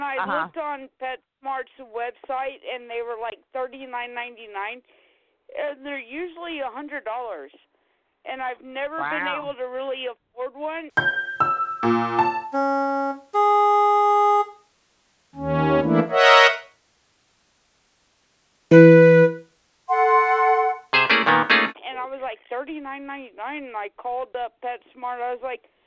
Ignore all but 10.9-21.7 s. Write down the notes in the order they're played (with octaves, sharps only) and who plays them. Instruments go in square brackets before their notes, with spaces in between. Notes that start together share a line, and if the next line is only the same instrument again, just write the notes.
[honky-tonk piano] G6
E6
A#2
A5
[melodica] C#4
G#4
[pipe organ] D#2 C#4
E3 A3 A#3 D4 E4
A#4 C#5 D#5 E5 F#5
[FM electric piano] E3 [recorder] B4
[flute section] A4 F#5 C6
[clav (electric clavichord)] C3 G#4 C5 E5
A3 A#3 C#4 E4 G#4 D5
A#2 D#3 A#3 B3
A3 A#3 C#4 D#4 F4 G#4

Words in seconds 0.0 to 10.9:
I Uh-huh. looked on PetSmart's website and they were like thirty nine ninety nine, and they're usually a hundred dollars. And I've never been able to really afford one,